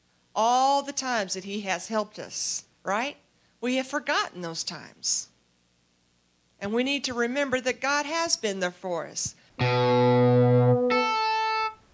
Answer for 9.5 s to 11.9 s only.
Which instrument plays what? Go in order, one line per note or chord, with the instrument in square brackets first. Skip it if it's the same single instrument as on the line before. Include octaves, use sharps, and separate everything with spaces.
[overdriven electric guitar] B2 [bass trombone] B3
[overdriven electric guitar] A4